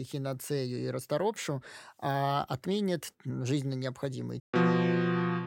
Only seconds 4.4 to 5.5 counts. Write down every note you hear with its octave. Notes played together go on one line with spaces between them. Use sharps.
B2 F3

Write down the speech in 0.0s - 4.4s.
эхиноцею и расторопшу, а отменит жизненно необходимые